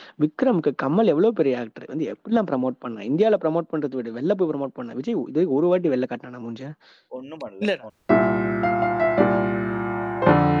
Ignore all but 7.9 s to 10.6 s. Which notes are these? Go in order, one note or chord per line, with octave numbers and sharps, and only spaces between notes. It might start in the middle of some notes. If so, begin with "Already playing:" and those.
C2 A#2 E5
F5
F5
E5
C2 A#2 D5
C5
F2 D3 D5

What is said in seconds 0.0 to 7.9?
விக்ரம்க்கு கமல் எவ்வளவு பெரிய ஆக்டர் வந்து எப்படிலாம் ப்ரமோட் பண்ணா? இந்தியால ப்ரமோட் பண்றது விட வெளில போய் ப்ரமோட் பண்ண? விஜய் இது ஒரு வாட்டி வெளில காட்டினா முடிஞ்ச ஒன்றும் பண்ணல.